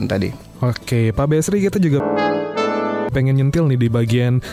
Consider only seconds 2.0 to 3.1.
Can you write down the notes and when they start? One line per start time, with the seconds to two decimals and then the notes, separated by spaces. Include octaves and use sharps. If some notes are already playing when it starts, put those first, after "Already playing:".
Already playing: G#2 E3 A3 D4
2.15 G#4
2.54 A2 G#3 B3 D4 A4